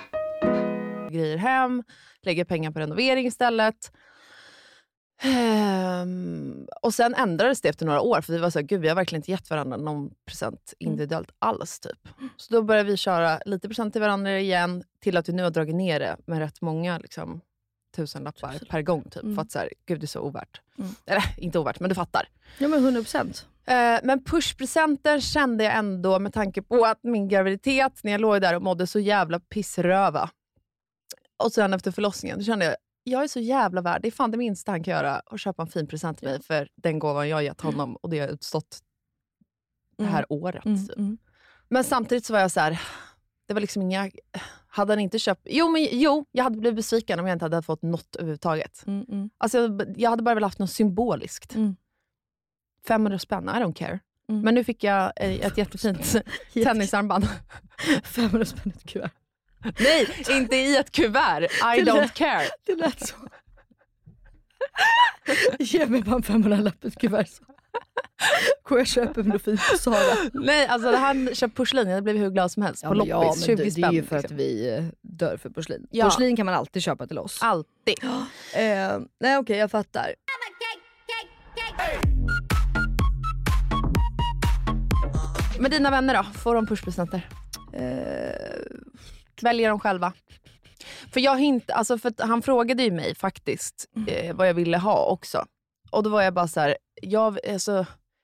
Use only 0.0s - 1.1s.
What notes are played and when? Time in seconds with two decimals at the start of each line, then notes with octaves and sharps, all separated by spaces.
0.13 D#5
0.42 F3 G#3 B3 D#5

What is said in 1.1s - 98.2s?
grejer hem, lägger pengar på renovering istället. Ehm, och sen ändrades det efter några år, för vi var så här, gud vi har verkligen inte gett varandra någon present individuellt alls. typ. Så då började vi köra lite present till varandra igen, till att vi nu har dragit ner det med rätt många liksom, tusenlappar per gång. Typ, Mm. För att så här, gud det är så ovärt. Mm. Eller inte ovärt, men du fattar. Ja men 100%. Eh, Men pushpresenter kände jag ändå med tanke på att min graviditet, när jag låg där och mådde så jävla pissröva. Och sen efter förlossningen, då kände jag, jag är så jävla värd. Det är fan det minsta han kan göra, att köpa en fin present till mig för den gåvan jag gett honom och det jag har utstått det här året. Mm, typ. mm. Men samtidigt så var jag så här, det var liksom inga... Hade han inte köpt... Jo, men, jo, jag hade blivit besviken om jag inte hade fått något överhuvudtaget. Mm, mm. Alltså, jag, jag hade bara velat haft något symboliskt. Mm. 500 spänn, I don't care. Mm. Men nu fick jag eh, ett jättefint tennisarmband. 500 spänn i ett kuvert. Nej, inte i ett kuvert. I Det don't lät- care. Det lät så. Ge mig bara en 500 lapp i ett kuvert. så. Går jag köper fint på Sara. Nej, alltså han köpt porslin, jag blivit hur glad som helst. på men loppis, ja, men 20 det, det spänn. är ju för att liksom. vi eh, dör för porslin. Ja. Porslin kan man alltid köpa till oss. Alltid. Eh, nej okej, jag fattar. Men dina vänner då? Får de pushpresenter? Eh, Väljer de själva? För jag hint, alltså för att han frågade ju mig faktiskt eh, vad jag ville ha också. Och då var jag bara så här, jag, alltså,